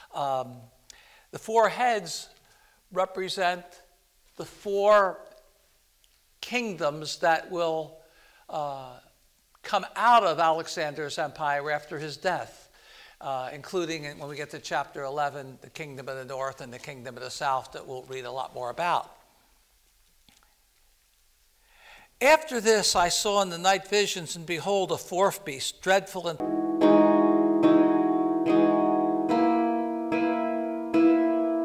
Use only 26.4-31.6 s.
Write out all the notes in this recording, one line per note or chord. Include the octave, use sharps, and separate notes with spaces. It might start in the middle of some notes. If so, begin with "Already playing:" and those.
Already playing: E3 G#3 D#4 F#4
E3 G#3 D#4 F#4
E3 G#3 D#4 F#4
E3 G#3 D#4 F#4
A#3 E4 B4
A#3 E4 B4
A#3 E4 B4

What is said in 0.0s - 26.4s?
Um, the four heads represent the four kingdoms that will uh, come out of Alexander's empire after his death. Uh, including when we get to chapter 11, the kingdom of the north and the kingdom of the south, that we'll read a lot more about. After this, I saw in the night visions, and behold, a fourth beast, dreadful and